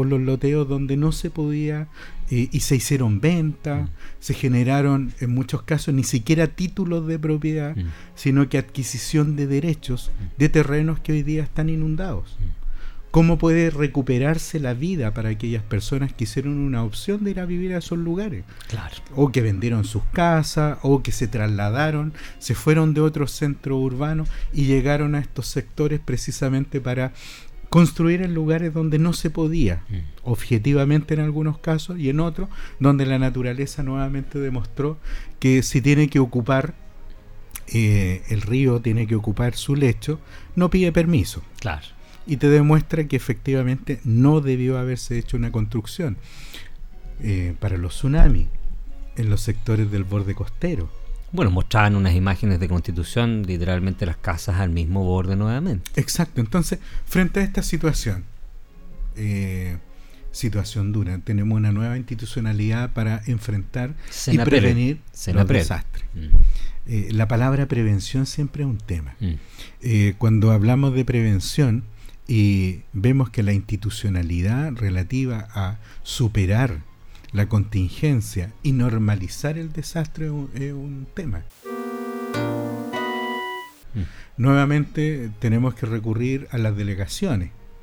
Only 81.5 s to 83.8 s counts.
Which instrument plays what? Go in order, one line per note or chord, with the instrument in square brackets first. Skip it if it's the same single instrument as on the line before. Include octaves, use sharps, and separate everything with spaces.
[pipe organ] A#3 B3 [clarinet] G4
[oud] A#2 [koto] D4
[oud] F#4 D#5 [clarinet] B5